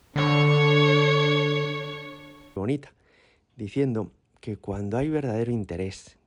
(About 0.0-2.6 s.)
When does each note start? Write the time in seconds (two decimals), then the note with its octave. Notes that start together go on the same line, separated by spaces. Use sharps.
0.16 D3 D4 C#5